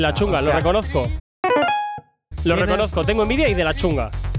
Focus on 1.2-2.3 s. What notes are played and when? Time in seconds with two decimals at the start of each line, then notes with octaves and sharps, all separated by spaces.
1.44 F#4
1.50 B4
1.56 D4
1.62 F5
1.68 G#5